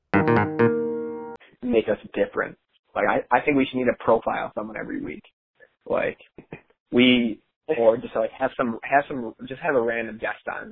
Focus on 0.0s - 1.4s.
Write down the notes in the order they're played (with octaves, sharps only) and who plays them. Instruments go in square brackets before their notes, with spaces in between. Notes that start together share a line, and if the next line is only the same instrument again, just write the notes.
[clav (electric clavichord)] G2 [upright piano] D#3
[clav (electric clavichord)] A#2
G#2
[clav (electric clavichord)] A#2 [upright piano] A#3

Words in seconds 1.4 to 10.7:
make us different. Like I I think we should need to profile someone every week. Like we or just like have some have some just have a random guest on.